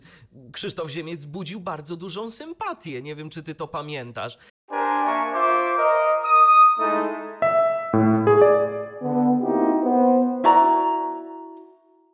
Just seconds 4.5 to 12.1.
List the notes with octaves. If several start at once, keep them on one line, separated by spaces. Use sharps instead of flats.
D4 G4 A#4 C5 G#5
A#3 D4 A#4 E5 G#5 C#6
F4 C5 E5 D6
A#4 D#5
D#6
G#3 A3 D#4 E4 A4
E5
A2
G#4
D5
D3 B3
A#3 C4 D#4 E4 F#4 G4
B3 C5
E4 F#4 D5 A#5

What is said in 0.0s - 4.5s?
Krzysztof Ziemiec budził bardzo dużą sympatię. Nie wiem, czy ty to pamiętasz.